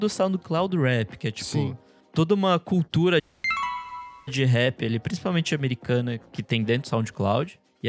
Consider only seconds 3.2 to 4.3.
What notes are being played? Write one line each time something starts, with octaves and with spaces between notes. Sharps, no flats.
C7
E6
C#6
B5